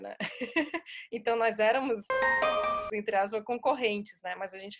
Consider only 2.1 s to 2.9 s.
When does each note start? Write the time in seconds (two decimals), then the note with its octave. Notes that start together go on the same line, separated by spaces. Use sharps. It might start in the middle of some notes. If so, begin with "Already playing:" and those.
Already playing: C5
2.22 A#5
2.42 D#5 D6
2.63 D6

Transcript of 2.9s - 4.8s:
entre aspas, concorrentes, né? Mas a gente